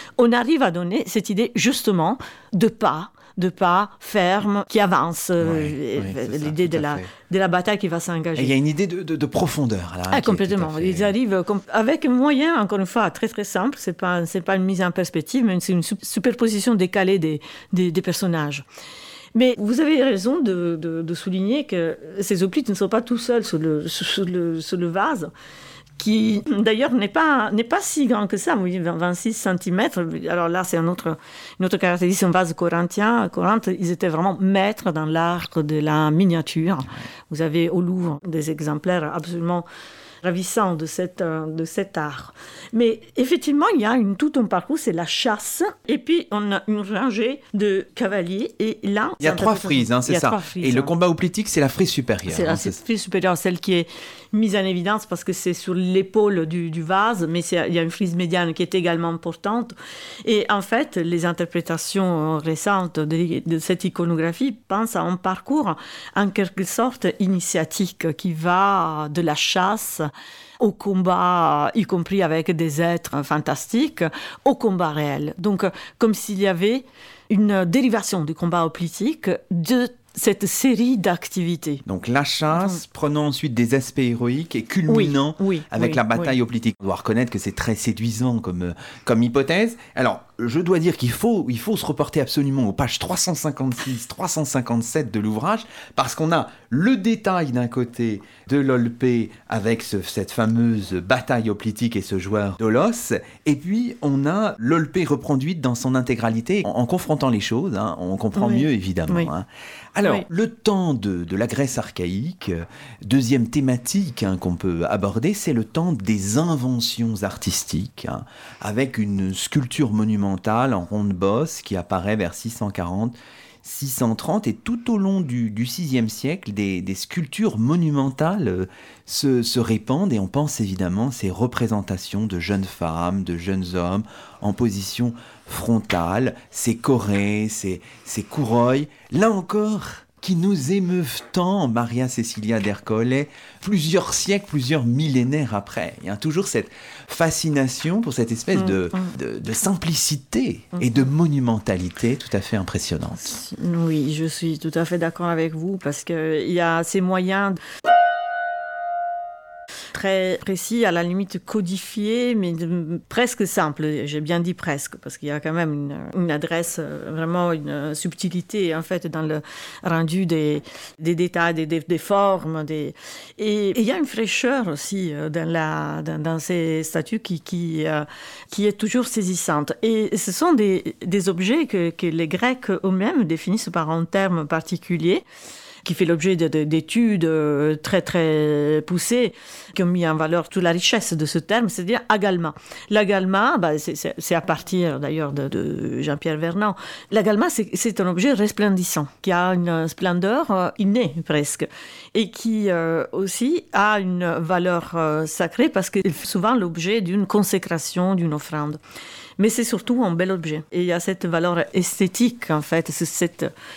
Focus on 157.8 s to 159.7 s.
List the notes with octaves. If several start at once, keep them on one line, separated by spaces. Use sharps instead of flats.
D#5 F5 F#5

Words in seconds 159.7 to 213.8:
très précis, à la limite codifiés, mais presque simples. J'ai bien dit presque parce qu'il y a quand même une, une, adresse, vraiment une subtilité en fait dans le rendu des, des détails, des, des des formes. Des... Et, il y a une fraîcheur aussi euh, dans, la, dans, ces statues qui, qui, euh, qui est toujours saisissante. Et ce sont des, des objets que, que les Grecs eux-mêmes définissent par un terme particulier qui fait l'objet d'études euh, très très poussées qui ont mis en valeur toute la richesse de ce terme, c'est-à-dire agalma. L'agalma, bah, c'est à partir d'ailleurs de, Jean-Pierre Vernant. L'agalma, c'est un objet resplendissant qui a une splendeur euh, innée presque et qui euh, aussi a une valeur sacrée parce qu'il est souvent l'objet d'une consécration, d'une offrande mais c'est surtout un bel objet. Et il y a cette valeur esthétique, en fait, cette,